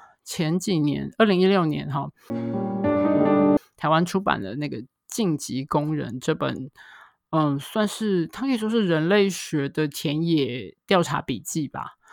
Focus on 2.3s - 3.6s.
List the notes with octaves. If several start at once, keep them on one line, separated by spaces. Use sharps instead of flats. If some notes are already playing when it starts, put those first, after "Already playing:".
Already playing: A#2 C#4
G3
G2 D4
D#4
D3 G3
D4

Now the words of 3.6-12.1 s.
台湾出版的那个《晋级工人》这本，嗯，算是它可以说是人类学的田野调查笔记吧。